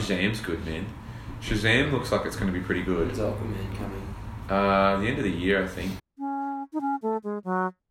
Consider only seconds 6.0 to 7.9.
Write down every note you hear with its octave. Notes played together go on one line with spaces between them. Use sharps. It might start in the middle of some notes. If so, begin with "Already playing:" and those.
C#4
D#4
C#4
A3
G#3
F#3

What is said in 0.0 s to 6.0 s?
Shazam's good, man. Shazam looks like it's going to be pretty good. When's Aquaman coming? Uh, the end of the year, I think.